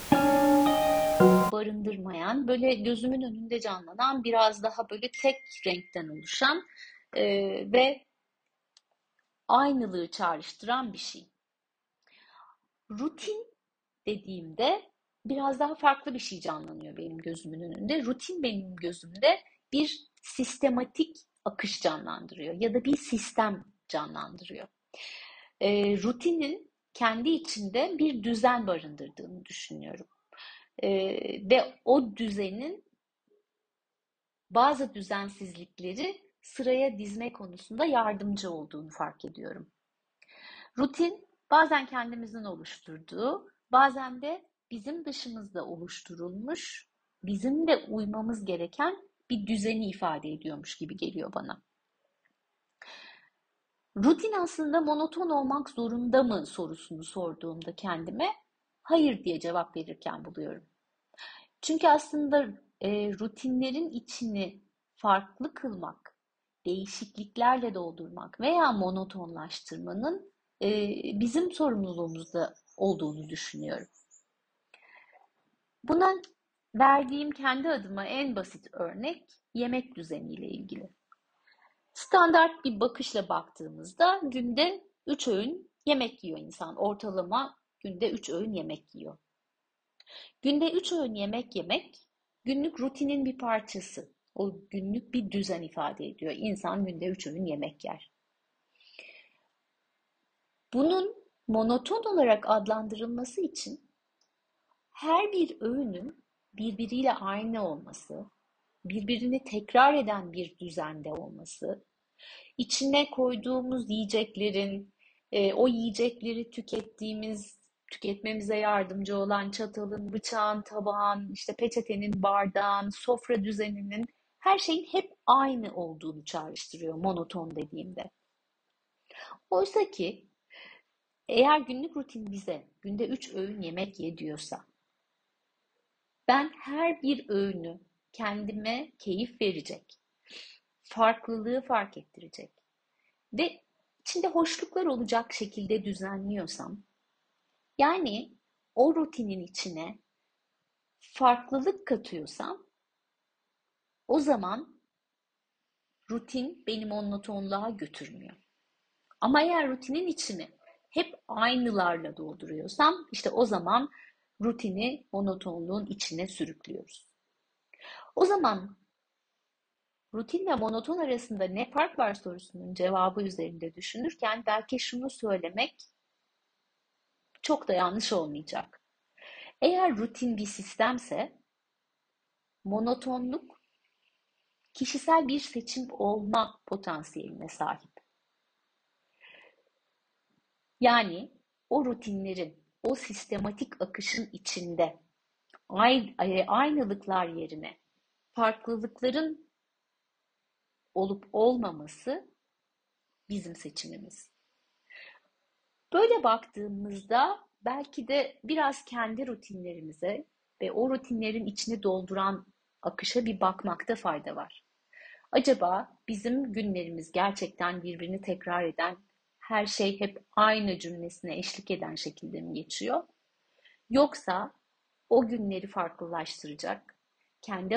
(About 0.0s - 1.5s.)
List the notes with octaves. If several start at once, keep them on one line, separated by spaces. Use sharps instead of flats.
D4 C#5 G#5 F6
D#5 G5 D#6
F#3 F#4 B4 F#5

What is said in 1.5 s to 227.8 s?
barındırmayan, böyle gözümün önünde canlanan, biraz daha böyle tek renkten oluşan e, ve aynılığı çağrıştıran bir şey. Rutin dediğimde biraz daha farklı bir şey canlanıyor benim gözümün önünde. Rutin benim gözümde bir sistematik akış canlandırıyor ya da bir sistem canlandırıyor. E, rutinin kendi içinde bir düzen barındırdığını düşünüyorum. E, ve o düzenin bazı düzensizlikleri sıraya dizme konusunda yardımcı olduğunu fark ediyorum. Rutin bazen kendimizin oluşturduğu, bazen de bizim dışımızda oluşturulmuş, bizim de uymamız gereken bir düzeni ifade ediyormuş gibi geliyor bana. Rutin aslında monoton olmak zorunda mı sorusunu sorduğumda kendime hayır diye cevap verirken buluyorum. Çünkü aslında e, rutinlerin içini farklı kılmak, değişikliklerle doldurmak veya monotonlaştırmanın e, bizim sorumluluğumuzda olduğunu düşünüyorum. Buna verdiğim kendi adıma en basit örnek yemek düzeniyle ilgili. Standart bir bakışla baktığımızda günde 3 öğün yemek yiyor insan. Ortalama günde 3 öğün yemek yiyor. Günde 3 öğün yemek yemek günlük rutinin bir parçası. O günlük bir düzen ifade ediyor. İnsan günde 3 öğün yemek yer. Bunun monoton olarak adlandırılması için her bir öğünün birbiriyle aynı olması, birbirini tekrar eden bir düzende olması, içine koyduğumuz yiyeceklerin, e, o yiyecekleri tükettiğimiz, tüketmemize yardımcı olan çatalın, bıçağın, tabağın, işte peçetenin, bardağın, sofra düzeninin her şeyin hep aynı olduğunu çağrıştırıyor monoton dediğimde. Oysa ki eğer günlük rutin bize günde 3 öğün yemek ye diyorsa, ben her bir öğünü kendime keyif verecek, farklılığı fark ettirecek ve içinde hoşluklar olacak şekilde düzenliyorsam, yani o rutinin içine farklılık katıyorsam, o zaman rutin beni monotonluğa götürmüyor. Ama eğer rutinin içini hep aynılarla dolduruyorsam, işte o zaman rutini monotonluğun içine sürüklüyoruz. O zaman rutin ve monoton arasında ne fark var sorusunun cevabı üzerinde düşünürken belki şunu söylemek çok da yanlış olmayacak. Eğer rutin bir sistemse monotonluk kişisel bir seçim olma potansiyeline sahip. Yani o rutinlerin, o sistematik akışın içinde e, aynılıklar yerine farklılıkların olup olmaması bizim seçimimiz. Böyle baktığımızda belki de biraz kendi rutinlerimize ve o rutinlerin içini dolduran akışa bir bakmakta fayda var. Acaba bizim günlerimiz gerçekten birbirini tekrar eden, her şey hep aynı cümlesine eşlik eden şekilde mi geçiyor? Yoksa o günleri farklılaştıracak, kendi